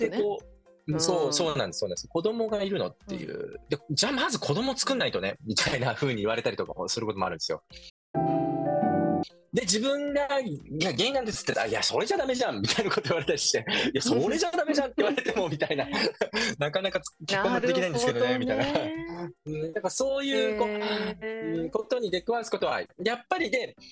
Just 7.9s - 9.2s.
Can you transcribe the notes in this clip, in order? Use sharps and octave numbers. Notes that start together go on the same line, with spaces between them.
D2 C#3 E3 E5 G5
D5 F#5
G1 F#2 E3 D5 F#5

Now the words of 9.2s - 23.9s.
で、自分が、いや、原因なんですって言ったら、いや、それじゃダメじゃんみたいなこと言われたりして、いや、それじゃダメじゃんって言われても、 みたいな、なかなか結婚もできないんですけどね、みたいな。うんだからそういう、ことに出くわすことは、やっぱりで、